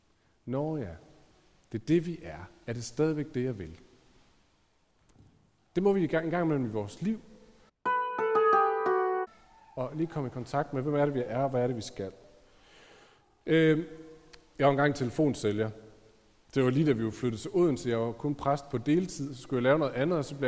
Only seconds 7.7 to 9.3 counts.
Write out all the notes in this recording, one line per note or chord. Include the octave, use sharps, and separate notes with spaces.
B4
A4
G#4
G4
F#4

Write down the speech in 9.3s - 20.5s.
og lige komme i kontakt med, hvem er det, vi er, og hvad er det, vi skal. Øh, jeg var engang telefonsælger. Det var lige da vi var flyttet til Odense. Jeg var kun præst på deltid, så skulle jeg lave noget andet, og så blev